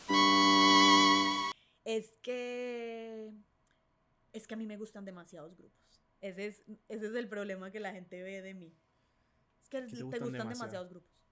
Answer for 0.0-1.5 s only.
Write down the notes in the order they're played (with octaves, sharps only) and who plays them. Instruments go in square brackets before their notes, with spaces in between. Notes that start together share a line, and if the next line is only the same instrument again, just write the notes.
[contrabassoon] G2 [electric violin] B5 C#6